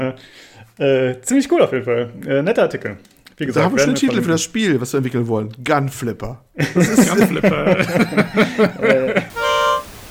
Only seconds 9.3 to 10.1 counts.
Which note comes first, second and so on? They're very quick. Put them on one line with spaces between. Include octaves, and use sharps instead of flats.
A#4 D5 C5